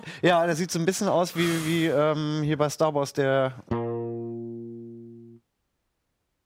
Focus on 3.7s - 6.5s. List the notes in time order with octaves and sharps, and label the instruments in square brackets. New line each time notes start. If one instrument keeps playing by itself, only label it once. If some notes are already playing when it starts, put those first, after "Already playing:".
[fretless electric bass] A#2 A#3